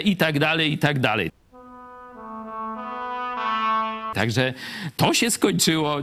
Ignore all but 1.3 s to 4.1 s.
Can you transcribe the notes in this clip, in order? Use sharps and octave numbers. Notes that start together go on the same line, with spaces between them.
B3
A3
A3
B3
A3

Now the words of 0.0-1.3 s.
i tak dalej, i tak dalej.